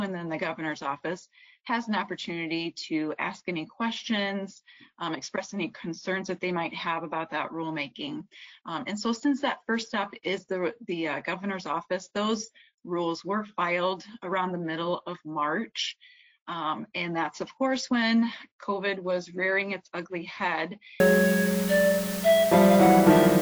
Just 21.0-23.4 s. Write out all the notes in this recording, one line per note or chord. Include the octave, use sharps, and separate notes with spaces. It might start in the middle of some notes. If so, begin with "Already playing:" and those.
Already playing: F#3 G#3 C#5
D5
E5
F3 G3 F5
E5
F5
E3 F#3 F#5
D#3 F3 E5